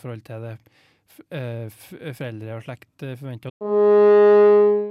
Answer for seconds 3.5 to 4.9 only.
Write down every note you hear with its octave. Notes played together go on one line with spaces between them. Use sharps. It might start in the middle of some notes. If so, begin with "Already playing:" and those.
G#3